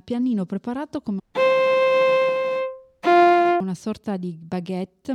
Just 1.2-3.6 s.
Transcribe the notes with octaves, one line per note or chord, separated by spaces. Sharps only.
C5
F4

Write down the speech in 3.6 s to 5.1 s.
una sorta di baguette